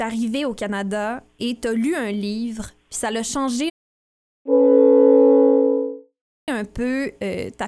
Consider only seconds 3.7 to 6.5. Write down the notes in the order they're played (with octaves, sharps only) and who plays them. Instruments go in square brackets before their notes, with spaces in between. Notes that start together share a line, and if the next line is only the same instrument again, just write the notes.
[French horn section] C#4 A4 B4